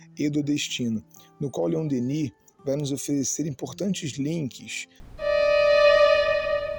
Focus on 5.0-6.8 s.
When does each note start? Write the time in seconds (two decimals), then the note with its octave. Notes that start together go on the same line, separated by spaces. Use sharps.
5.21 D5 D#5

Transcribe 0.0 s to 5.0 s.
e do Destino, no qual Leon Denis vai nos oferecer importantes links